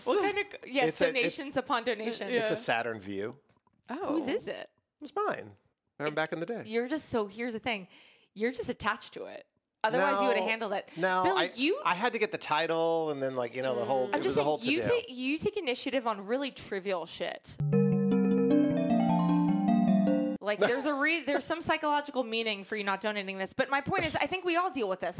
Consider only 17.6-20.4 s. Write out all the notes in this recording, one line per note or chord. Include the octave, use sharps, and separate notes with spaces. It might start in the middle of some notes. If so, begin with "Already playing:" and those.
Already playing: D3
G3 A#4
G3
C4 A#4
A#4
C4
A#4
D4 D5
D5
F3
E5
A#3 F5
G5
F3 A5
C6
D4 A5
G3 G5
A#3 F5
G3 E5
D4 C5